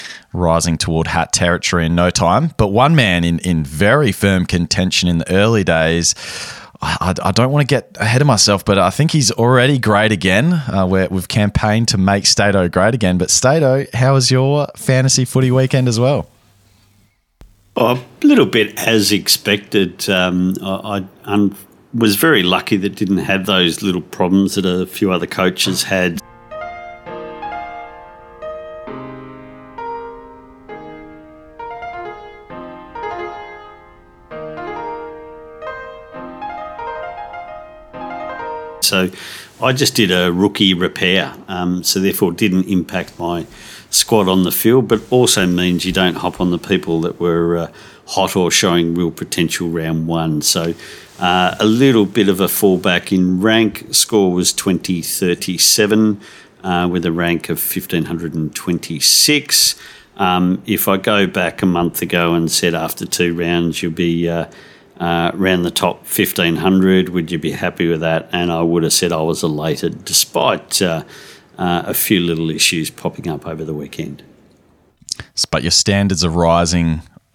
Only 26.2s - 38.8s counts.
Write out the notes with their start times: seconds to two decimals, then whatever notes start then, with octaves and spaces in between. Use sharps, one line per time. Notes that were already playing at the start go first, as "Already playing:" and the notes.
Already playing: A#2 F3
26.51 D#5
26.61 F5
27.06 F3 A#3 D#4
27.42 G#5
27.52 F5
28.42 D#5
28.87 C3 G#3 D#4
29.78 A#4
30.68 D#3 A#3 D#4 G#4
31.59 A#4
31.71 F5
31.82 F5
31.93 F4
32.05 G#4
32.50 F3 C4 D#4
32.95 A#4
33.03 G#4
33.11 F4
33.19 G#4
34.31 D#3 A#3 D#4
34.57 F4
34.67 G#4
34.76 A#4
35.62 D#5
35.67 C5
36.12 F3 C4 D#4
36.42 G#5
36.49 F5
36.58 D#5
36.79 A#4
36.87 C5
36.95 D#5
37.03 F5
37.18 G#5
37.33 F5
37.48 D#5
37.93 F3 C4 D#4
38.01 G#5
38.10 F5
38.20 D#5
38.29 C5
38.39 A#4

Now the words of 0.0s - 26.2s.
rising toward hat territory in no time. But one man in, in very firm contention in the early days. I, I don't want to get ahead of myself, but I think he's already great again. Uh, where we've campaigned to make Stato great again. But Stato, how was your fantasy footy weekend as well? Oh, a little bit as expected. Um, I, I was very lucky that didn't have those little problems that a few other coaches had.